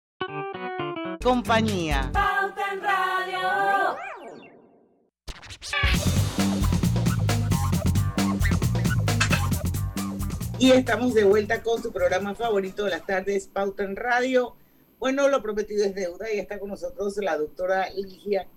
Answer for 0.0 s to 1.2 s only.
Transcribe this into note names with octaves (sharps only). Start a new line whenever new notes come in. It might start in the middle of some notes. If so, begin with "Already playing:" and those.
F#4
D3 G4
F#3 B3 F#4
D3 F4
E4
F#3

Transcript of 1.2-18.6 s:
compañía. Pauta en Radio. Y estamos de vuelta con su programa favorito de las tardes, Pauta en Radio. Bueno, lo prometido es deuda y está con nosotros la doctora Ligia